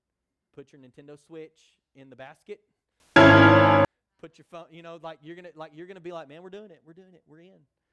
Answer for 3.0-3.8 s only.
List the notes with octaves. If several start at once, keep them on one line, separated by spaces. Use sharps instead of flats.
G#1 C#4 E4 A5 F6 G#6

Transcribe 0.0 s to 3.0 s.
Put your Nintendo Switch in the basket.